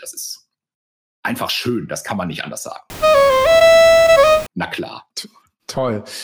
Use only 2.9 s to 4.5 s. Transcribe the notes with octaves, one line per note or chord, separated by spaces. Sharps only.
D#5
C#5
C5
E5
E5
E5
C#5
D#5